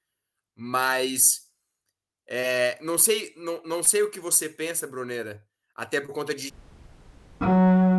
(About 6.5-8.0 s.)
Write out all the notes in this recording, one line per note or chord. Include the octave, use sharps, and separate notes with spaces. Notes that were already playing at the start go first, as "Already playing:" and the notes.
F#3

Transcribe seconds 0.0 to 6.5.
Mas é, não sei, não, não sei o que você pensa, Bruneira, até por conta de